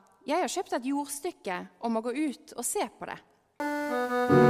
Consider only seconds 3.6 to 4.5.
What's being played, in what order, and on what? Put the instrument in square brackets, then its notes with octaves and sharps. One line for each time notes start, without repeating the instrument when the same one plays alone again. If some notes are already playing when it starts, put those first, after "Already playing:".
Already playing: [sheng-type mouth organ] D4
B3
B3
[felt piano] D3 F#3 A#3 D4 [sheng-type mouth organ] B3